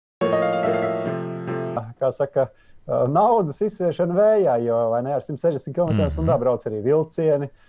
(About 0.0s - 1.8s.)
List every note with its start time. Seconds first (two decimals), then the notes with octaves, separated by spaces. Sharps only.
0.21 A2 F3 A#3 C#5
0.32 D#5
0.42 F5
0.53 F5
0.63 A2 F3 A#3 E5
0.73 F5
0.82 E5
1.05 C3 F3 A3
1.47 C3 F3 A3